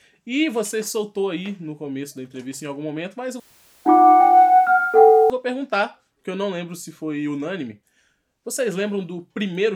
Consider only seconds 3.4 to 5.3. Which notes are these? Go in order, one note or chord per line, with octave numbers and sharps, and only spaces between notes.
D#4 F4 F#5 D6
G5
F6
A4 F#5 G5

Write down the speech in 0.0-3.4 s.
E você soltou aí no começo da entrevista em algum momento, mas eu